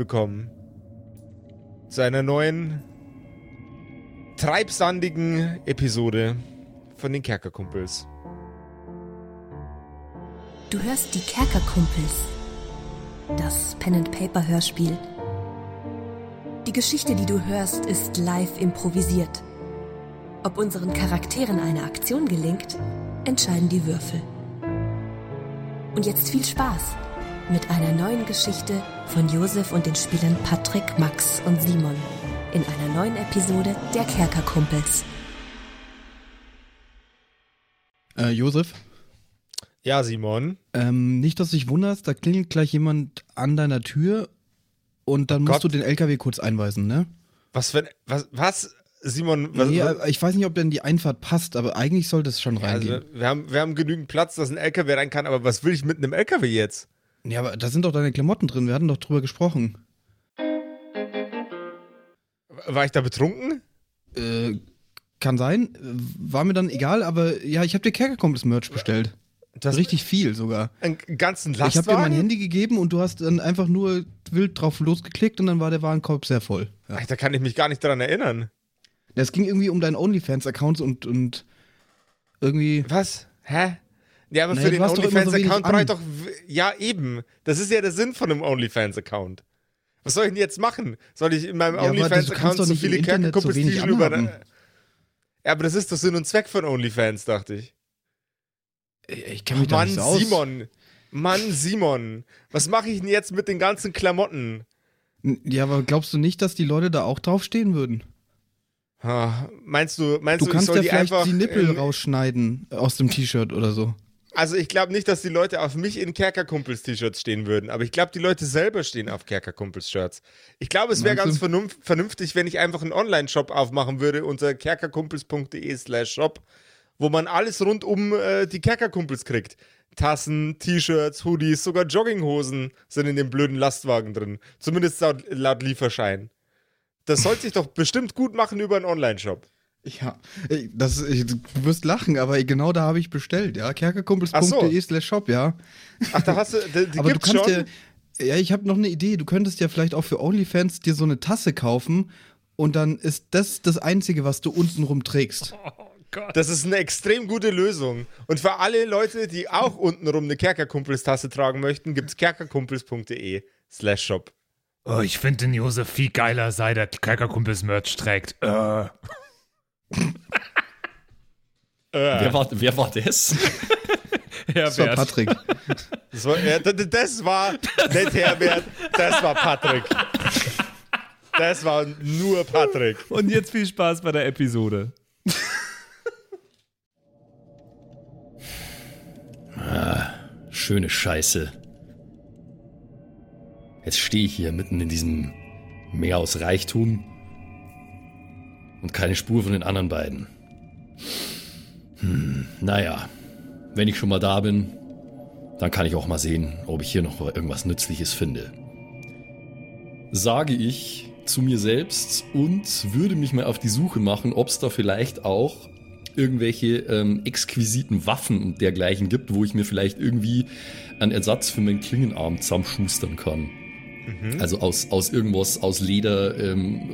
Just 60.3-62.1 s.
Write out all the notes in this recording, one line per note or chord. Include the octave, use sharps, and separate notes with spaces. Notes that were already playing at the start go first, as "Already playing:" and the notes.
C4 D#4
G#3 C4
G#3 C4
A#3 D4
F3